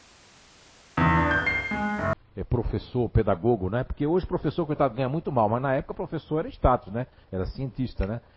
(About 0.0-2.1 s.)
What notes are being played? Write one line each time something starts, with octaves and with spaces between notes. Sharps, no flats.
E2
D4
G6
C7
G#3
F#1